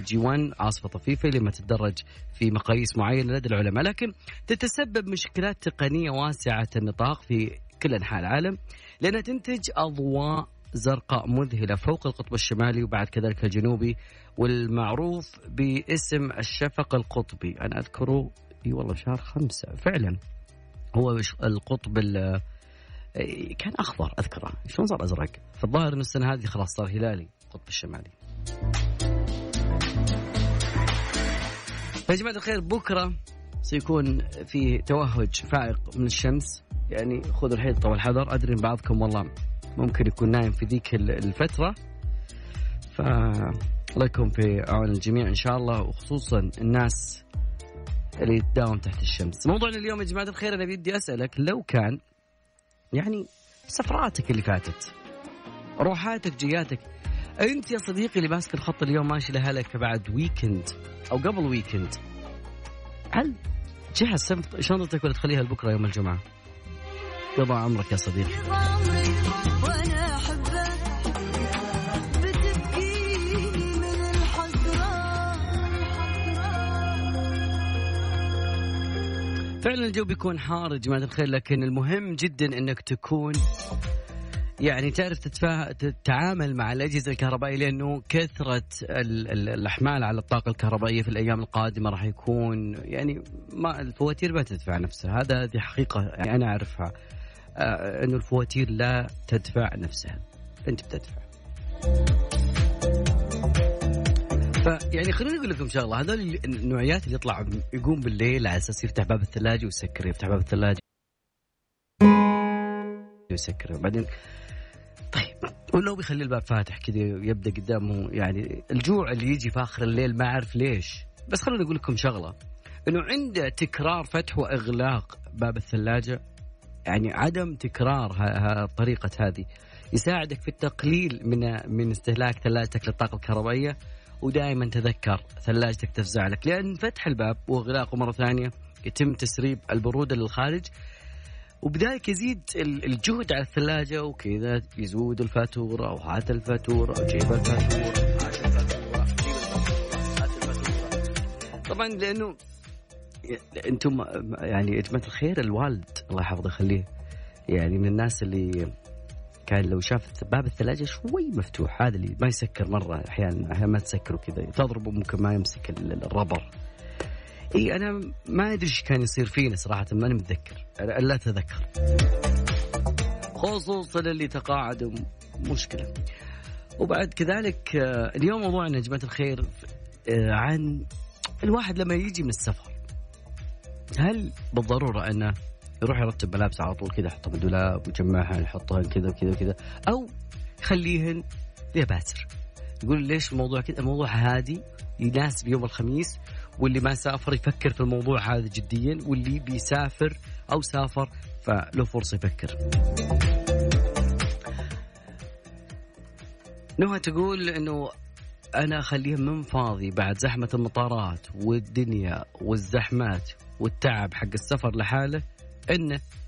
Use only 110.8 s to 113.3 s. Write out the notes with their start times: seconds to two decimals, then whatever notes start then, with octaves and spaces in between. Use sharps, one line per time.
112.01 G#3 B4